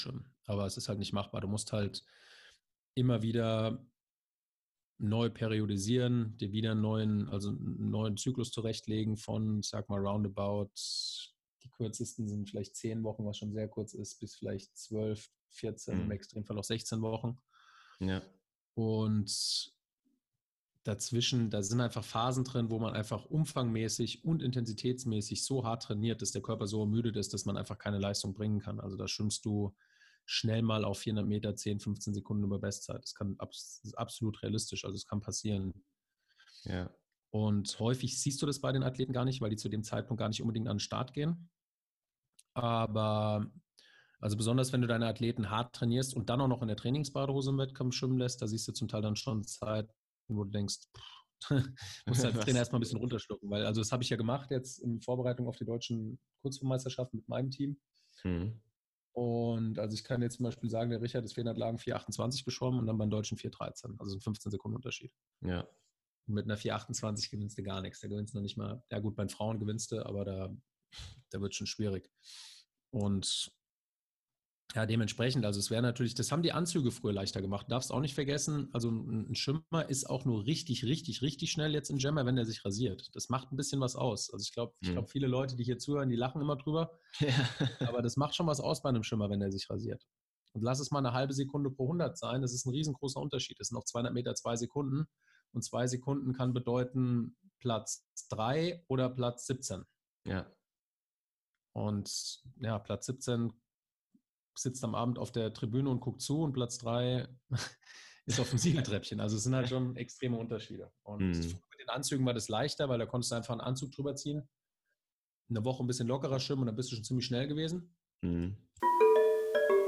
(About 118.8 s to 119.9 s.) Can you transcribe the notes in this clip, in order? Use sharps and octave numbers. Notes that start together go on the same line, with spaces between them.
F4
A4
D#5
D5
G4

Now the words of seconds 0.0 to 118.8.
schwimmen. Aber es ist halt nicht machbar. Du musst halt immer wieder neu periodisieren, dir wieder einen neuen, also einen neuen Zyklus zurechtlegen von, ich sag mal, roundabout, die kürzesten sind vielleicht zehn Wochen, was schon sehr kurz ist, bis vielleicht zwölf, 14, mhm. im Extremfall auch 16 Wochen. Ja. Und dazwischen, da sind einfach Phasen drin, wo man einfach umfangmäßig und intensitätsmäßig so hart trainiert, dass der Körper so ermüdet ist, dass man einfach keine Leistung bringen kann. Also da schwimmst du schnell mal auf 400 Meter 10, 15 Sekunden über Bestzeit. Das, kann, das ist absolut realistisch, also es kann passieren. Ja. Und häufig siehst du das bei den Athleten gar nicht, weil die zu dem Zeitpunkt gar nicht unbedingt an den Start gehen. Aber also besonders wenn du deine Athleten hart trainierst und dann auch noch in der Trainingsbadehose im Wettkampf schwimmen lässt, da siehst du zum Teil dann schon Zeit, wo du denkst, musst als Trainer erstmal ein bisschen runterschlucken, weil also das habe ich ja gemacht jetzt in Vorbereitung auf die deutschen Kurzformmeisterschaften mit meinem Team. Mhm. Und also ich kann jetzt zum Beispiel sagen, der Richard ist 400 Lagen 428 geschwommen und dann beim Deutschen 413, also ein 15 Sekunden Unterschied. Ja. Und mit einer 428 gewinnst du gar nichts. Da gewinnst du noch nicht mal, ja gut, bei den Frauen gewinnst du, aber da, da wird schon schwierig. Und ja, dementsprechend, also es wäre natürlich, das haben die Anzüge früher leichter gemacht. Darfst auch nicht vergessen, also ein Schimmer ist auch nur richtig, richtig, richtig schnell jetzt in Jammer, wenn er sich rasiert. Das macht ein bisschen was aus. Also ich glaube, ich glaube, mhm. viele Leute, die hier zuhören, die lachen immer drüber. Ja. Aber das macht schon was aus bei einem Schimmer, wenn er sich rasiert. Und lass es mal eine halbe Sekunde pro 100 sein. Das ist ein riesengroßer Unterschied. Das sind noch 200 Meter, zwei Sekunden. Und zwei Sekunden kann bedeuten Platz 3 oder Platz 17. Ja. Und ja, Platz 17 sitzt am Abend auf der Tribüne und guckt zu und Platz drei ist auf dem Siegertreppchen. Also es sind halt schon extreme Unterschiede. Und mhm. mit den Anzügen war das leichter, weil da konntest du einfach einen Anzug drüber ziehen, eine Woche ein bisschen lockerer schwimmen und dann bist du schon ziemlich schnell gewesen. Mhm.